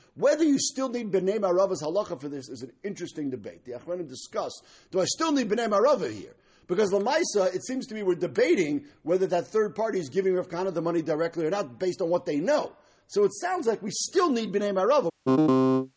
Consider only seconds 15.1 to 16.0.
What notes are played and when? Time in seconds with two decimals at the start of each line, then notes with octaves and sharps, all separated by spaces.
15.27 C3
15.37 D#3
15.48 C3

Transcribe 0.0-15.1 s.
Whether you still need B'nai Marava's halacha for this is an interesting debate. The Achronim discuss, do I still need B'nai Marava here? Because Lamaisa, it seems to me we're debating whether that third party is giving Rav the money directly or not based on what they know. So it sounds like we still need B'nai Marava.